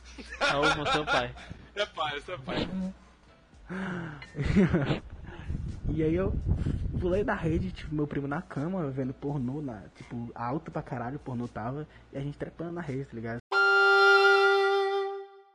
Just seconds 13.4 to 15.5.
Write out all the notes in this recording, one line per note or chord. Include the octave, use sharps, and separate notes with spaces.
G4 F6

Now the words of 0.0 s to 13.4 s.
Raul, você é o pai. É pai, você é pai. E aí eu pulei da rede, tipo, meu primo na cama, vendo pornô, na, tipo, alto pra caralho, o pornô tava, e a gente trepando na rede, tá ligado?